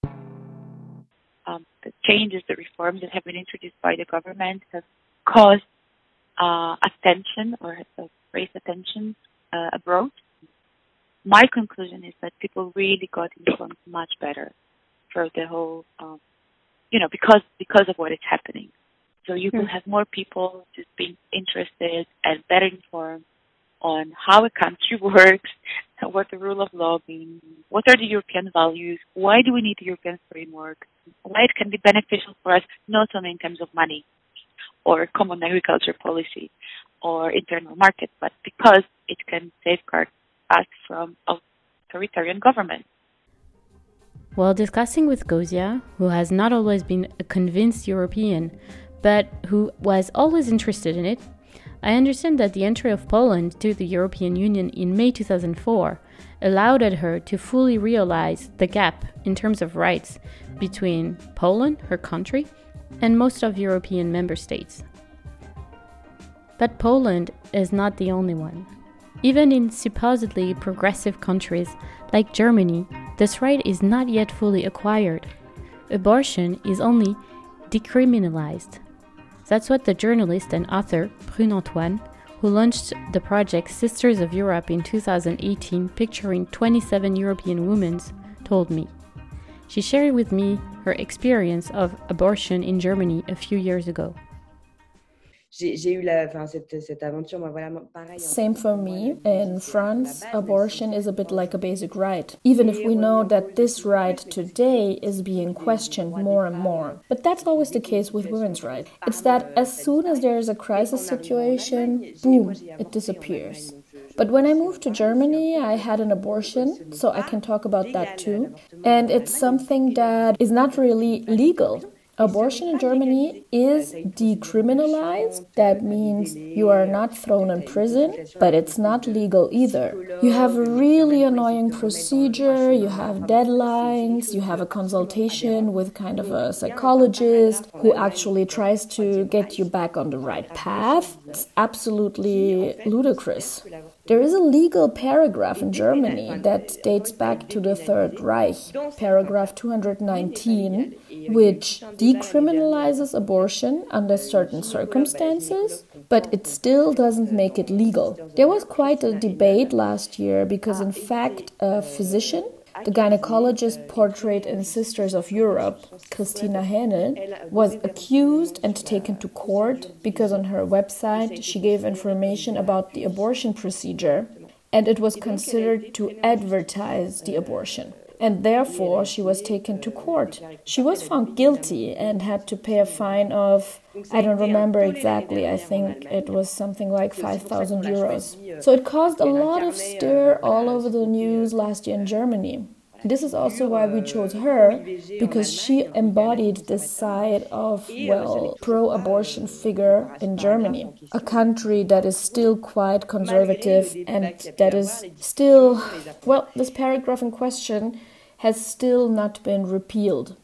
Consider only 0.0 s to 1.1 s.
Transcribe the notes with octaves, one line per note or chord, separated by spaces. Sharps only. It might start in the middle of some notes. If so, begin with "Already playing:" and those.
C3 E3 A3 D4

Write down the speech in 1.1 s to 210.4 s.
Um, the changes, the reforms that have been introduced by the government have caused uh, attention or raised attention uh, abroad my conclusion is that people really got informed much better for the whole, um, you know, because because of what is happening. So you will hmm. have more people just being interested and better informed on how a country works, what the rule of law means, what are the European values, why do we need the European framework, why it can be beneficial for us, not only in terms of money or common agriculture policy or internal market, but because it can safeguard from authoritarian government. While discussing with Gozia, who has not always been a convinced European, but who was always interested in it, I understand that the entry of Poland to the European Union in May 2004 allowed her to fully realize the gap in terms of rights between Poland, her country, and most of European member states. But Poland is not the only one. Even in supposedly progressive countries like Germany, this right is not yet fully acquired. Abortion is only decriminalized. That's what the journalist and author Prune Antoine, who launched the project Sisters of Europe in 2018, picturing 27 European women, told me. She shared with me her experience of abortion in Germany a few years ago. J'ai eu la, cette, cette aventure, moi, voilà, pareil. Same for me. In France, abortion is a bit like a basic right, even if we know that this right today is being questioned more and more. But that's always the case with women's rights. It's that as soon as there is a crisis situation, boom, it disappears. But when I moved to Germany, I had an abortion, so I can talk about that too. And it's something that is not really legal Abortion in Germany is decriminalized. That means you are not thrown in prison, but it's not legal either. You have a really annoying procedure, you have deadlines, you have a consultation with kind of a psychologist who actually tries to get you back on the right path. It's absolutely ludicrous. There is a legal paragraph in Germany that dates back to the Third Reich, paragraph 219, which decriminalizes abortion under certain circumstances, but it still doesn't make it legal. There was quite a debate last year because, in fact, a physician the gynecologist portrayed in Sisters of Europe, Kristina Hänel, was accused and taken to court because on her website she gave information about the abortion procedure and it was considered to advertise the abortion. And therefore, she was taken to court. She was found guilty and had to pay a fine of, I don't remember exactly, I think it was something like 5,000 euros. So it caused a lot of stir all over the news last year in Germany. This is also why we chose her, because she embodied this side of, well, pro abortion figure in Germany, a country that is still quite conservative and that is still, well, this paragraph in question has still not been repealed.